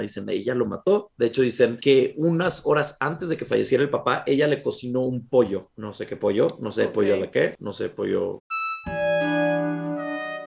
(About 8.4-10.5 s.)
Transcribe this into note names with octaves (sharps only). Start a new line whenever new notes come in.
E6
E3 G3 G#5
G3 B3 D4 F#4
D#5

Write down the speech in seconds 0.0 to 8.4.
Dicen, ella lo mató. De hecho, dicen que unas horas antes de que falleciera el papá, ella le cocinó un pollo. No sé qué pollo, no sé pollo a la qué, no sé pollo.